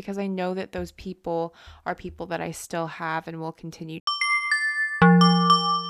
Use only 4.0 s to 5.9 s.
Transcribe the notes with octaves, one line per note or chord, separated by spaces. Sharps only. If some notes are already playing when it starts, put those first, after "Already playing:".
D6
C7
A6
F3
D6
D6